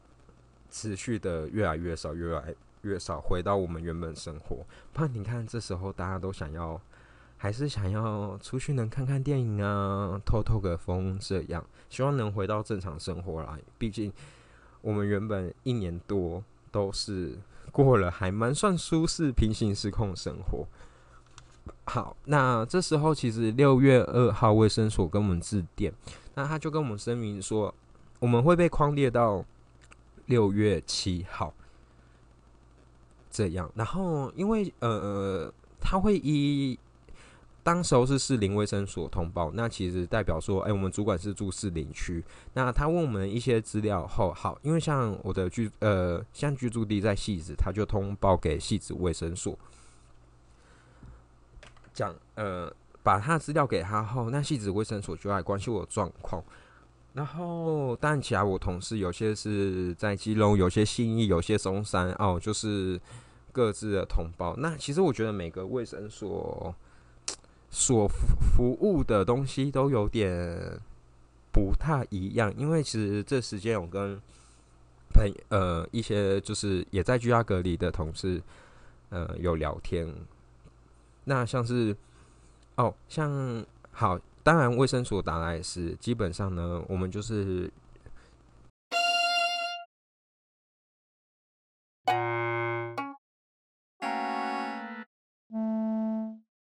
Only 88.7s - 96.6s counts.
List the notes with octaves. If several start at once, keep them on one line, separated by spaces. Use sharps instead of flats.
F5 F6
A#2 F#5 G#5 A#5
C#4
A3 A#3 C#4 F#4 B4 F5 G5 A#5
A3